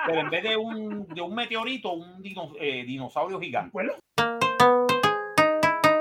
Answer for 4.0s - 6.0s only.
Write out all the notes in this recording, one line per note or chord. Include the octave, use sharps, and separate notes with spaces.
A#3
C5
B3
C5
G#4
D#4
E4
D#4